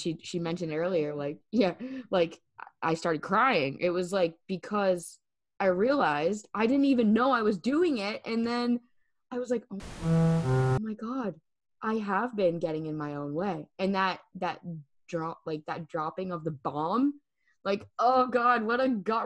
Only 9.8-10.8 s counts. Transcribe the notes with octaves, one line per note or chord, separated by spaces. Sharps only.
E3
C3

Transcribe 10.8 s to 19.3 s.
my God, I have been getting in my own way. And that that drop like that dropping of the bomb, like, oh God, what a gut